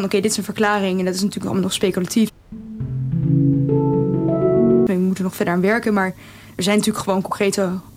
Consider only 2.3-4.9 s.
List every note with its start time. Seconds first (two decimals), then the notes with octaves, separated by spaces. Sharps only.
2.52 A3
2.80 C3
3.12 E3
3.23 C#3
3.53 C#3
3.69 A4
3.93 F#3
4.14 E4
4.28 E5
4.41 F#4
4.56 A#3
4.70 F#4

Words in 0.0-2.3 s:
Oké, dit is een verklaring en dat is natuurlijk allemaal nog speculatief...